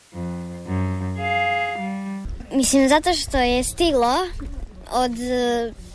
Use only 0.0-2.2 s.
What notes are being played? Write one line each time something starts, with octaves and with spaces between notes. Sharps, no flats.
F2
F#2
G#4 F5
G3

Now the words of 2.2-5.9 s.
Mislim, zato što je stiglo od e,